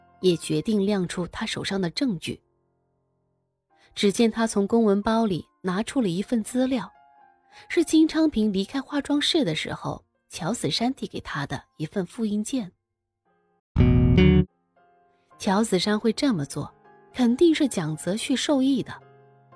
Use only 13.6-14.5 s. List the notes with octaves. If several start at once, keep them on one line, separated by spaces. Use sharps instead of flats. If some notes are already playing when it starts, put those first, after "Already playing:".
E1 A1 B2
D#2 D3 F#3